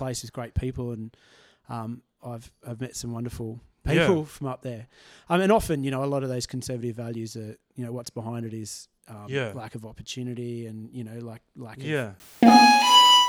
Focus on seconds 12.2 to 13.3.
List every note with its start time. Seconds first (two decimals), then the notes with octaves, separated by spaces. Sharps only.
12.43 A#3
12.48 B3 G#5
12.83 B5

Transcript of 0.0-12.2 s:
place with great people, and um, I've I've met some wonderful people Yeah. from up there. I mean, often you know a lot of those conservative values are you know what's behind it is um, Yeah. lack of opportunity and you know like lack of Yeah.